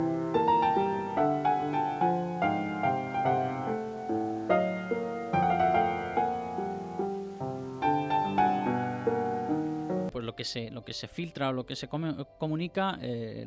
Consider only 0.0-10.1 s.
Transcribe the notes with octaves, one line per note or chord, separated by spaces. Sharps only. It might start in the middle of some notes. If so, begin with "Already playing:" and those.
Already playing: C3 E3
A#3 A5
A#5
G5 A5
G3
D3 E5 F#5
F#5 G#5
D3
G5 A5
F3 F#5 G#5
G#2 F5 G5
C3 F5 G5
G5
C3 E5 F#5
A3
A2
F#3 D#5 F5
A#3
F2 G5
F#5
F5
E5 F#5
A3 F5 G5
A#3 F#5 G#5
G3
G3
C3
D3 G5 A5
G5 A5
G2
F#5 G#5
B2
A#3
D#3
F#3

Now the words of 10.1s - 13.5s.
pues lo que se, lo que se filtra o lo que se come- comunica, eh,